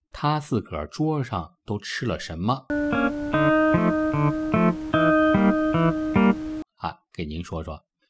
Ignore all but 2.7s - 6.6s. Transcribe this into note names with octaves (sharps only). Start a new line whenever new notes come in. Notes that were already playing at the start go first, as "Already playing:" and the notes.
Already playing: D4
A#3 C#4
D3 D#4
F3 A3
D3
F3 A3
E3 D#4
G3 A#3
E3
G3 A#3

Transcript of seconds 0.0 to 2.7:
他自个儿桌上都吃了什么